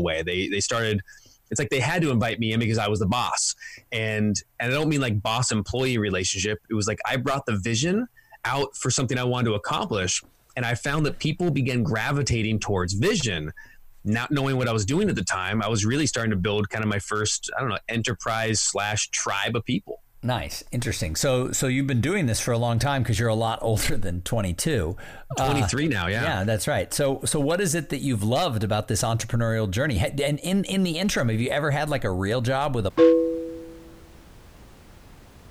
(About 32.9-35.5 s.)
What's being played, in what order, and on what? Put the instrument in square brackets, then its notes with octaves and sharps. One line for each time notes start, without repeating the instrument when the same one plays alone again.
[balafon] E4 B4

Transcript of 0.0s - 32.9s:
way. They they started. It's like they had to invite me in because I was the boss, and and I don't mean like boss employee relationship. It was like I brought the vision out for something I wanted to accomplish, and I found that people began gravitating towards vision. Not knowing what I was doing at the time, I was really starting to build kind of my first, I don't know, enterprise slash tribe of people. Nice, interesting. So, so you've been doing this for a long time because you're a lot older than 22. Uh, 23 now, yeah. Yeah, that's right. So, so what is it that you've loved about this entrepreneurial journey? And in in the interim, have you ever had like a real job with a